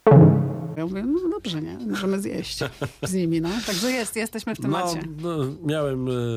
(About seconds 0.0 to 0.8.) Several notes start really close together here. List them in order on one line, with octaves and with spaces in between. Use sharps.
A3 C#3 E3 G#2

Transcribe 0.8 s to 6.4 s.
Ja mówię, no dobrze, nie? Możemy zjeść z nimi, no. Także jest, jesteśmy w No, temacie. no, miałem e,